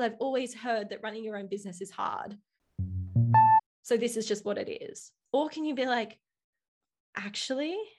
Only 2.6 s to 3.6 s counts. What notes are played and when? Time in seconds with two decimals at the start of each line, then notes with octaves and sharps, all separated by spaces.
2.79 F#2
3.16 A#2
3.34 A5